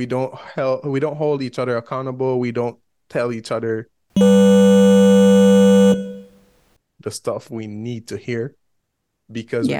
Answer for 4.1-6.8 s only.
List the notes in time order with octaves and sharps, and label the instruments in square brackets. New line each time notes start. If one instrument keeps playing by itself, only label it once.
[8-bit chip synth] G3 B4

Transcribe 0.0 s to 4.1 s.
we don't help we don't hold each other accountable. We don't tell each other